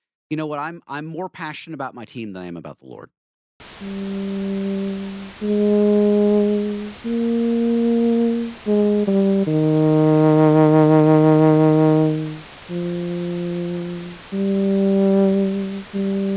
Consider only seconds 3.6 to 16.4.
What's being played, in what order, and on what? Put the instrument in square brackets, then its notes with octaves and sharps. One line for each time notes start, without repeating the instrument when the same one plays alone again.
[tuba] G3
G#3
A#3
G#3
G3
D#3
F3
G3
G3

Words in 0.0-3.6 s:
you know what? I'm I'm more passionate about my team than I am about the Lord,